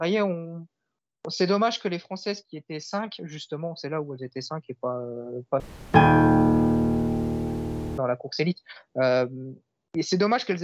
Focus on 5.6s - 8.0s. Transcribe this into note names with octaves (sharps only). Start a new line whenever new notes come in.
D#1 G5 G#5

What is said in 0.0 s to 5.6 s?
Rayet, on... c'est dommage que les Françaises qui étaient 5, justement, c'est là où elles étaient 5 et pas, euh, pas